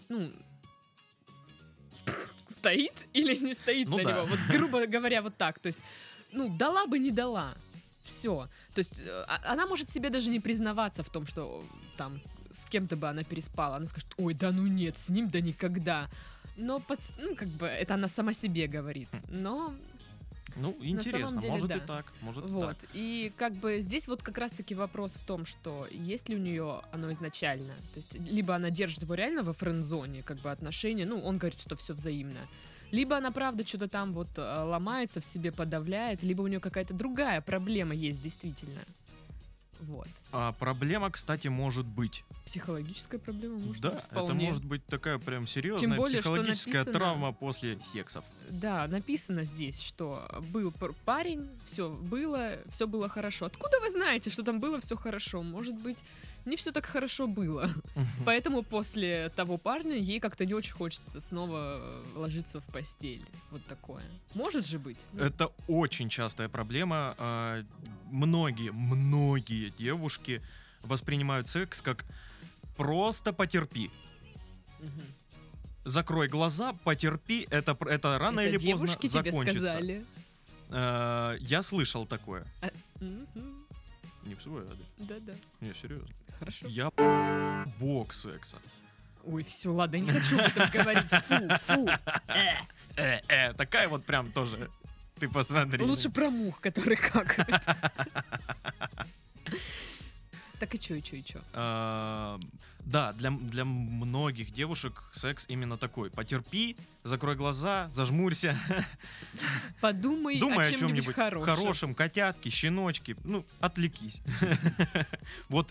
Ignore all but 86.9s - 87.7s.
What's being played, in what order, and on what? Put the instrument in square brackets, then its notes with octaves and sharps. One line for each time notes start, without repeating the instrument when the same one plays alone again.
[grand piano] G2 D3 A4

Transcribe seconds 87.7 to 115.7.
бог секса. Ой, все, ладно, не хочу об этом говорить. Фу, фу. Э. Э, э, такая вот прям тоже. Ты посмотри. Лучше про мух, которые какают. Так и чё, и чё, и чё? А, Да, для, для многих девушек секс именно такой. Потерпи, закрой глаза, зажмурься, Подумай думай о чем-нибудь хорошем. хорошем, котятки, щеночки, ну, отвлекись. Вот